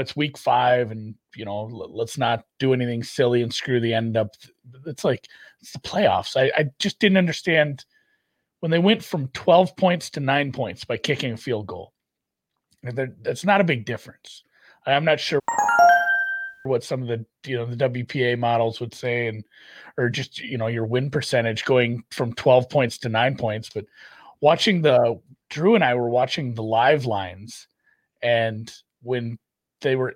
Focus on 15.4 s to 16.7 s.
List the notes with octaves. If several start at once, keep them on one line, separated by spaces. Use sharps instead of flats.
A#5
G#5
F6
F5
G6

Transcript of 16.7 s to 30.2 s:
what some of the you know the wpa models would say and or just you know your win percentage going from 12 points to nine points but watching the Drew and I were watching the live lines, and when they were